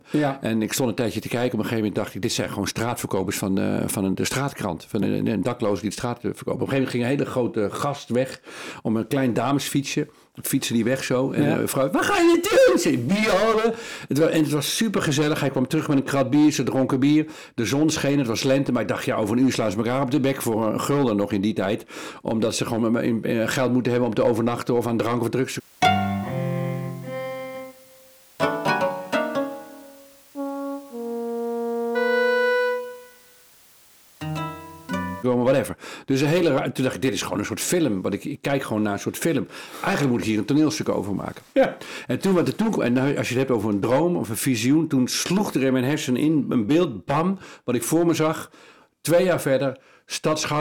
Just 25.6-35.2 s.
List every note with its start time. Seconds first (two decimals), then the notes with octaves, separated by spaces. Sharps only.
25.82 G2 F#4 F5
26.25 C3 F3
27.05 C4
28.40 E3 A3 D4 A4
28.65 G3 A#3 F#4 G#5
28.81 F#3
29.12 A#3 D4 D#4 E5 F5
29.35 C#4
30.36 C#4
30.93 A#3
31.95 B4
34.21 F2 D#3
34.36 E4 E5
34.89 F#2 F#3 C4 B4 D5